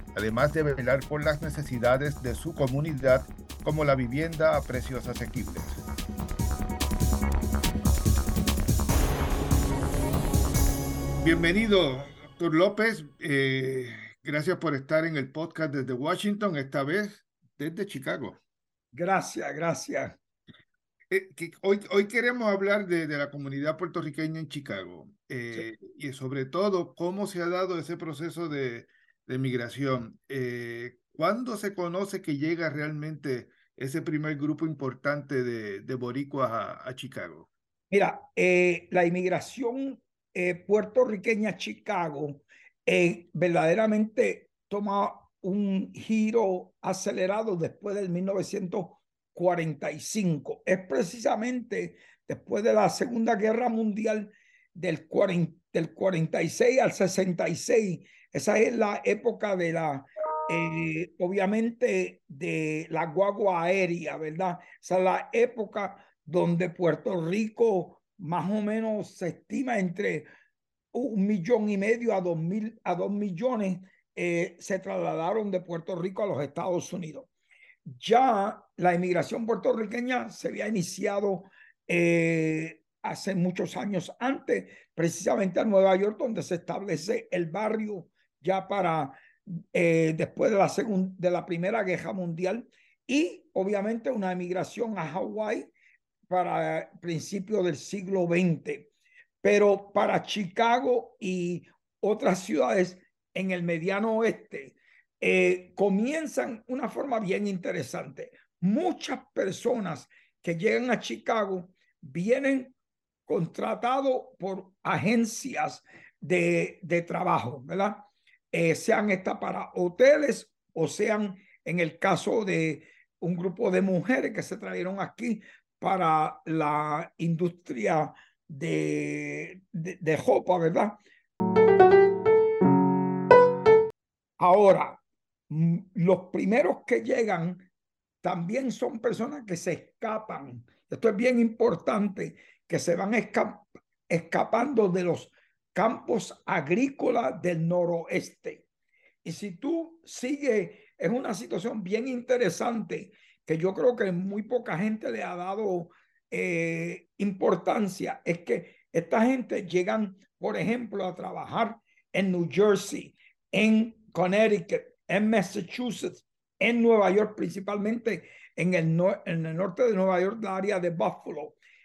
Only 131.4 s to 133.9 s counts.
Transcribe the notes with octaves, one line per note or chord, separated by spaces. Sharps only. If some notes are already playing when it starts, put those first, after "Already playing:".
Already playing: A2 F#3
A4
G4
F#4
G4
A4
C#3 F#3
B4
A4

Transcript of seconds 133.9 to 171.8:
Ahora, los primeros que llegan también son personas que se escapan. Esto es bien importante, que se van escapando de los campos agrícolas del noroeste. Y si tú sigues, es una situación bien interesante que yo creo que muy poca gente le ha dado eh, importancia es que esta gente llegan, por ejemplo, a trabajar en New Jersey, en Connecticut, en Massachusetts, en Nueva York, principalmente en el, norte de Nueva York, la área de Buffalo.